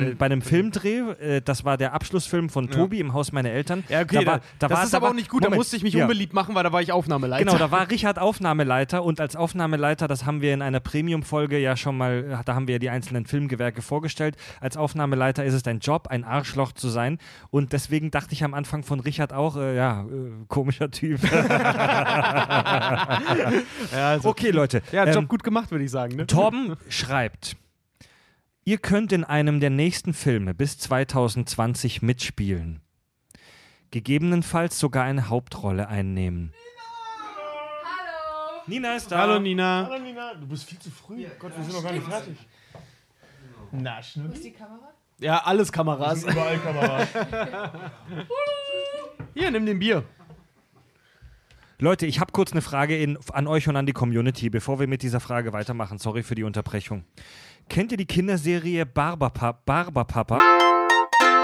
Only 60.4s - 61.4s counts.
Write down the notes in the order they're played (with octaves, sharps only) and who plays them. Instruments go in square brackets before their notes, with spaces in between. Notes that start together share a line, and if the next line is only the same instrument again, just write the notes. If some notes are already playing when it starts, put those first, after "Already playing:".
Already playing: [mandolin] C4 F4 A4
C6
A#5
A#5
C4 F4 A4 A5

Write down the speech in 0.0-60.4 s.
Beim, bei einem Filmdreh. Äh, das war der Abschlussfilm von Tobi im Haus meiner Eltern. Ja, okay, da war, da das war, ist da aber war, auch nicht gut, Moment, da musste ich mich ja. unbeliebt machen, weil da war ich Aufnahmeleiter. Genau, da war Richard Aufnahmeleiter und als Aufnahmeleiter, das haben wir in einer Premium-Folge ja schon mal, da haben wir ja die einzelnen Filmgewerke vorgestellt. Als Aufnahmeleiter ist es dein Job, ein Arschloch zu sein. Und deswegen dachte ich am Anfang von Richard auch, äh, ja, äh, komischer Typ. Ja, also, okay, Leute. ja, ähm, Job gut gemacht, würde ich sagen. Ne? Torben schreibt, ihr könnt in einem der nächsten Filme bis 2020 mitspielen. Gegebenenfalls sogar eine Hauptrolle einnehmen. Nina ist da. Hallo Nina. Hallo Nina, du bist viel zu früh. Gott, wir sind noch gar nicht fertig. Na, Schnucki. die Kamera? Ja, alles Kameras. Überall Kamera. Hier, nimm den Bier. Leute, ich habe kurz eine Frage in, an euch und an die Community, bevor wir mit dieser Frage weitermachen. Sorry für die Unterbrechung. Kennt ihr die Kinderserie Barberpa Barberpapa?